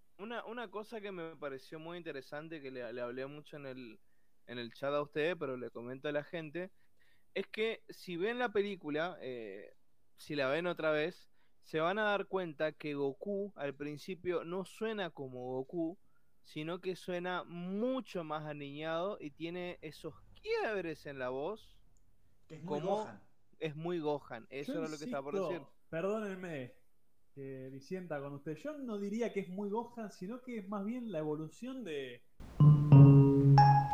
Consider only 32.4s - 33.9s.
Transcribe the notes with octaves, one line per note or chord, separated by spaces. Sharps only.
D3
C#3
G#5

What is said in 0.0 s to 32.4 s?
una, una cosa que me pareció muy interesante, que le, le hablé mucho en el, en el chat a ustedes, pero le comento a la gente, es que si ven la película, eh, si la ven otra vez, se van a dar cuenta que Goku al principio no suena como Goku, sino que suena mucho más aniñado y tiene esos quiebres en la voz. Que es muy ¿Cómo? Gohan. Es muy Gohan, eso Yo era lo que estaba por decir. Perdónenme que disienta con usted. Yo no diría que es muy Gohan, sino que es más bien la evolución de,